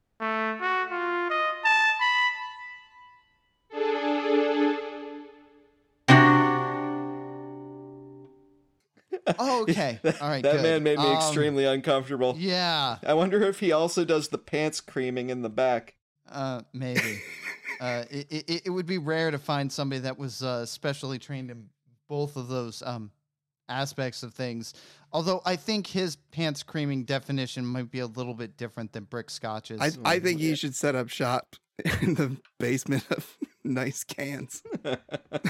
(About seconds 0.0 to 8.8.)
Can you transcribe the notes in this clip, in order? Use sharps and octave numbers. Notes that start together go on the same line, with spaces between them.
A3
F#4
F4
D#5
A5
B5
D4 G#4 A4
C3 D4 F#4